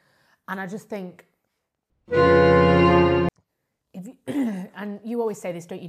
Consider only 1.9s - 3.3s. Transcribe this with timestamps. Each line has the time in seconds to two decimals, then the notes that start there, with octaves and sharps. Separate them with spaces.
2.11 F2 C#3 F4 B4
2.86 F3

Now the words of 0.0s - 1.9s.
and I just think